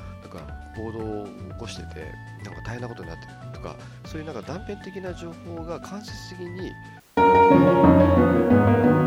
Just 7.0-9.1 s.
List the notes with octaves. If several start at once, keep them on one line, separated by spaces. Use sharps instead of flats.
F#2 A#4
A#4
C#3 F3 C#4
C#4
F2 D#4
C#4
F3 B3
A#3
G#2 B3
A#3
D#3 F#3 B3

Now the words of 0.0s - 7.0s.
なんか暴動を起こしててなんか大変なことになってるとかそういうなんか断片的な情報が間接的に